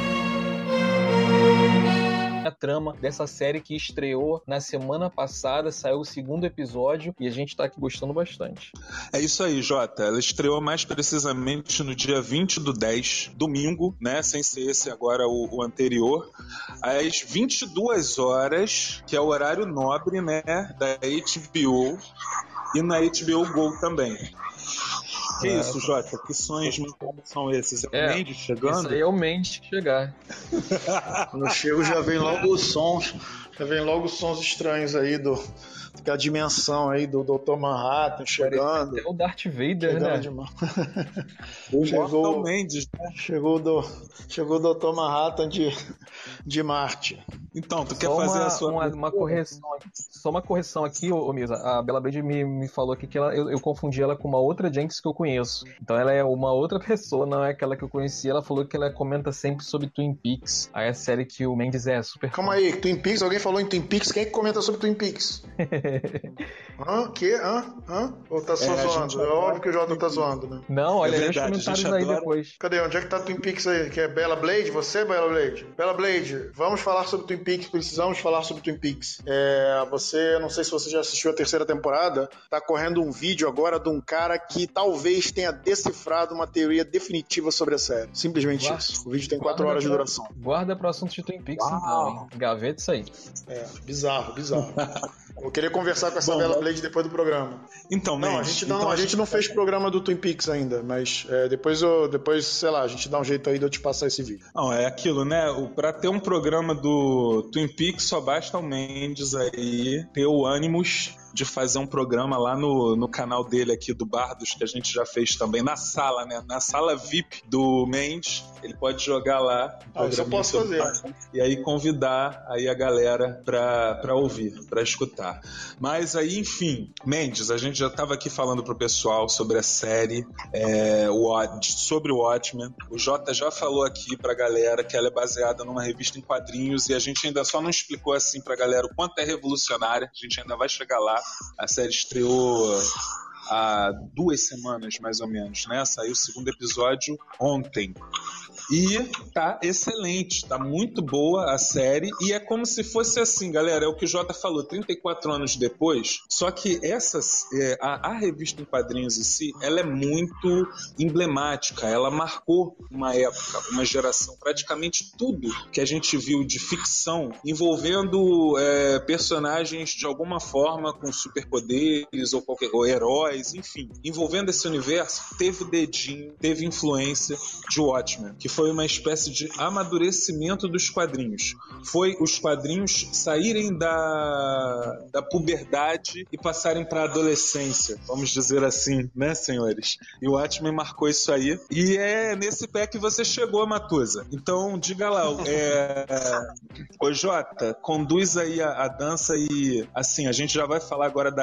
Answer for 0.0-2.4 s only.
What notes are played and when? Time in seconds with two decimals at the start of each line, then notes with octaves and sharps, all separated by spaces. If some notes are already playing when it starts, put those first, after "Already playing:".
Already playing: C2 A#2 F3 A#3 C#5
0.69 A#2 F#3 A#3 C5
1.07 A#4
1.85 F#4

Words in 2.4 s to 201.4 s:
a trama dessa série que estreou na semana passada, saiu o segundo episódio e a gente tá aqui gostando bastante. É isso aí, Jota. Ela estreou mais precisamente no dia 20 do 10, domingo, né? Sem ser esse agora o, o anterior, às 22 horas, que é o horário nobre, né? Da HBO e na HBO Go também. Que é, isso, Jota? Que sonhos são esses? É o é, Mendes chegando? Isso aí é o Mendes chegar. Quando eu chego já vem logo os sons, já vem logo os sons estranhos aí do a dimensão aí do Dr. Manhattan chegando. É o Darth Vader, né? o chegou, Mendes, né? chegou, do, chegou o Dr. Manhattan de, de Marte. Então, tu só quer fazer uma, a sua. Uma, uma, correção, só uma correção aqui, ô, Misa. A Bela Blade me, me falou aqui que ela, eu, eu, confundi ela com uma outra Jenks que eu conheço. Então ela é uma outra pessoa, não é aquela que eu conheci. Ela falou que ela comenta sempre sobre Twin Peaks. Aí é a série que o Mendes é super. Calma aí, Twin Peaks, alguém falou em Twin Peaks? Quem é que comenta sobre Twin Peaks? Hã? Que? Hã? Hã? Ou tá só é, zoando? É óbvio que o Jota tá zoando, né? Não, olha é aí os comentários aí depois. Cadê? Onde é que tá Twin Peaks aí? Que é Bela Blade? Você, Bela Blade? Bela Blade, vamos falar sobre Twin Peaks, precisamos falar sobre Twin Peaks. É, você, não sei se você já assistiu a terceira temporada, tá correndo um vídeo agora de um cara que talvez tenha decifrado uma teoria definitiva sobre a série. Simplesmente guarda, isso. O vídeo tem quatro horas de duração. Guarda pro assunto de Twin Peaks, então, Gaveta isso aí. É, bizarro, bizarro. Vou querer conversar com essa Bom, Bela Blade depois do programa. Então, não, a gente não, então a, gente não fez programa do Twin Peaks ainda, mas é, depois, eu, depois, sei lá, a gente dá um jeito aí de eu te passar esse vídeo. Não, é aquilo, né? Para ter um programa do Twin Peaks só basta o Mendes aí ter o ânimos de fazer um programa lá no, no canal dele aqui do Bardos, que a gente já fez também, na sala, né? Na sala VIP do Mendes. Ele pode jogar lá. Ah, isso eu posso fazer. E aí convidar aí a galera pra, pra ouvir, pra escutar. Mas aí, enfim, Mendes, a gente já estava aqui falando pro pessoal sobre a série, é, o, sobre o Watchmen. O Jota já falou aqui pra galera que ela é baseada numa revista em quadrinhos e a gente ainda só não explicou assim pra galera o quanto é revolucionária. A gente ainda vai chegar lá. A série estreou há duas semanas, mais ou menos, né? Saiu o segundo episódio ontem. E tá excelente, tá muito boa a série. E é como se fosse assim, galera, é o que o Jota falou, 34 anos depois. Só que essas, é, a, a, revista em quadrinhos em si, ela é muito emblemática. Ela marcou uma época, uma geração. Praticamente tudo que a gente viu de ficção envolvendo é, personagens de alguma forma com superpoderes ou qualquer ou heróis enfim, envolvendo esse universo, teve dedinho, teve influência de Watchmen, que foi uma espécie de amadurecimento dos quadrinhos. Foi os quadrinhos saírem da, da puberdade e passarem para adolescência, vamos dizer assim, né, senhores? E o Watchmen marcou isso aí. E é nesse pé que você chegou, Matusa. Então, diga lá, é... Jota, conduz aí a, a dança e, assim, a gente já vai falar agora da